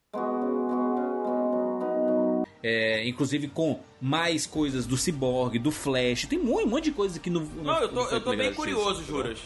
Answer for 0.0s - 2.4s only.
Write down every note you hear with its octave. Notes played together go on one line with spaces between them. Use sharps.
G#3 B3 F#4
C#3
G#3 B3 F#4
C#3
G#3 B3 F#4
F#3
B3 D#4 A#4
F#3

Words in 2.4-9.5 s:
é, inclusive com mais coisas do Cyborg, do Flash. Tem um monte de coisa que no. Não, eu tô, eu tô bem curioso, Juras.